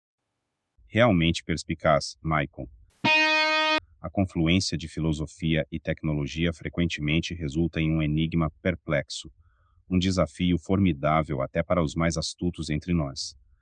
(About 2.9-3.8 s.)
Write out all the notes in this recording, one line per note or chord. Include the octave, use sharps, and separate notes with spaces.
D#4